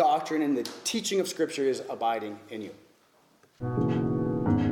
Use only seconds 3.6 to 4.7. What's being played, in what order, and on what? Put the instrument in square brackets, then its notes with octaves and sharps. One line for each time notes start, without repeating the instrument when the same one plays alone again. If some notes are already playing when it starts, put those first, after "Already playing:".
Already playing: [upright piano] G#2 B2
[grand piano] C#3 E3 A#3
[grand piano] E2 D#3 G#3 C#4 [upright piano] G#2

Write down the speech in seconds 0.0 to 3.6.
doctrine and the teaching of Scripture is abiding in you